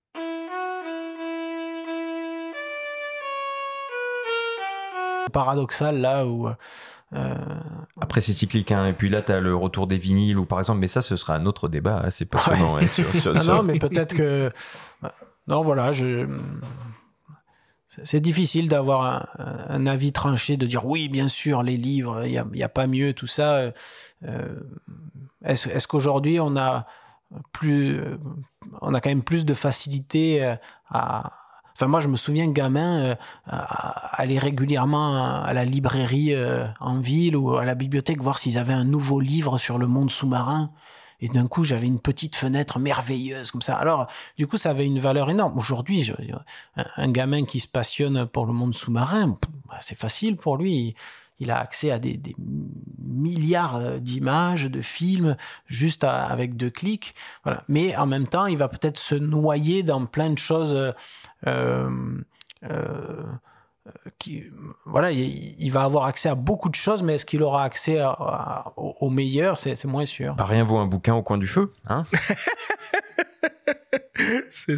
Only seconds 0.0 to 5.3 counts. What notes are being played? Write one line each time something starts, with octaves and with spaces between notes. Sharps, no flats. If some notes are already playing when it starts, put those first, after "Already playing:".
E4
F#4
E4
E4
E4
D5
C#5
B4
A#4
G4
F#4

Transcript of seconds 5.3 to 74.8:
paradoxal là où Après, c'est cyclique. Hein. Et puis là, tu as le retour des vinyles, ou par exemple, mais ça, ce sera un autre débat. hein. C'est passionnant. hein, sur- sur- non, sur- non, mais peut-être que. Non, voilà, je. C'est difficile d'avoir un, un avis tranché, de dire oui, bien sûr, les livres, il n'y a pas mieux, tout ça. Euh, Est-ce est qu'aujourd'hui, on a plus. On a quand même plus de facilité à, Enfin, moi, je me souviens, gamin, euh, aller régulièrement à la librairie euh, en ville ou à la bibliothèque voir s'ils avaient un nouveau livre sur le monde sous-marin. Et d'un coup, j'avais une petite fenêtre merveilleuse comme ça. Alors, du coup, ça avait une valeur énorme. Aujourd'hui, un, gamin qui se passionne pour le monde sous-marin, bah, c'est facile pour lui. Il a accès à des, milliards euh, d'images, de films, juste avec deux clics. Voilà. Mais en même temps, il va peut-être se noyer dans plein de choses. Euh, euh, qui, voilà, il, va avoir accès à beaucoup de choses, mais est-ce qu'il aura accès au, meilleur? C'est moins sûr. Bah, rien vaut un bouquin au coin du feu, hein? c'est